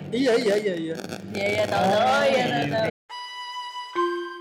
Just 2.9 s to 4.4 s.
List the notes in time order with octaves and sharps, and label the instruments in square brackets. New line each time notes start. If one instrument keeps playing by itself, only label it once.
[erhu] B5
[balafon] F4 C6 [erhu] G6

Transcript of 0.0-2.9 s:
iya iya iya iya. Iya iya tahu tahu. Oh iya tahu tahu.